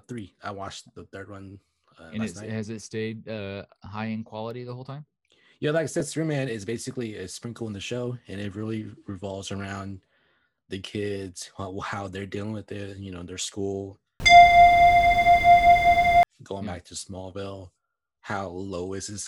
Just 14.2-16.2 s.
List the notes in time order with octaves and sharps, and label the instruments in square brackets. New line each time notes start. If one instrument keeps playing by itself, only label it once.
[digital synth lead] F5